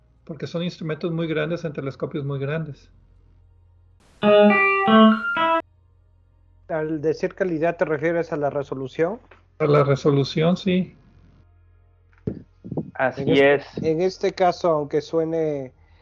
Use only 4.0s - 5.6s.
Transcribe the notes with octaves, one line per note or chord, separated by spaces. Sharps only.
G#3
G4
A3
F6
E4